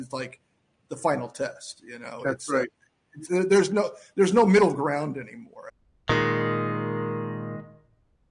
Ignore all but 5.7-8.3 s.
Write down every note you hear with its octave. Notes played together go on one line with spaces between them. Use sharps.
A#2 D#3 G#3